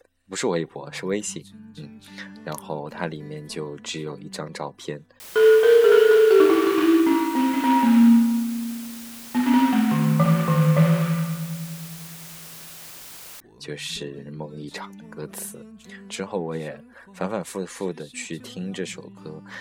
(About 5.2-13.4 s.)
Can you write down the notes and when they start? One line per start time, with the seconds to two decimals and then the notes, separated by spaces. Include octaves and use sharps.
5.36 A4
5.63 A#4
5.84 G#4
5.92 A4
6.11 A4
6.31 G4
6.40 D#4
6.50 E4
6.67 E4
6.78 D#4
7.07 C#4
7.35 C4
7.53 C#4
7.64 C4
7.83 A#3
9.35 B3
9.46 C#4
9.54 C4
9.73 A3
9.91 D#3
10.20 E3
10.48 D#3
10.77 E3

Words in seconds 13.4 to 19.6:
就是《梦一场》的歌词。之后我也反反复复的去听这首歌，